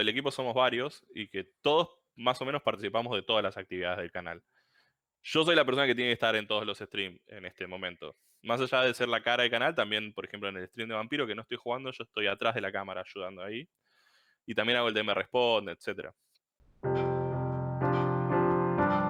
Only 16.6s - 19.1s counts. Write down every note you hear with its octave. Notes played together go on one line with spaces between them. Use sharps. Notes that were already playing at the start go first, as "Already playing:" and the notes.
F2 C3 G3
F2 C3 G3
C3 F3 D4 F4
C3 F3 D4 F4
G2 F3 D4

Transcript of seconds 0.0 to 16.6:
del equipo somos varios y que todos más o menos participamos de todas las actividades del canal. Yo soy la persona que tiene que estar en todos los streams en este momento. Más allá de ser la cara del canal, también, por ejemplo, en el stream de Vampiro, que no estoy jugando, yo estoy atrás de la cámara ayudando ahí. Y también hago el DM Responde, etc.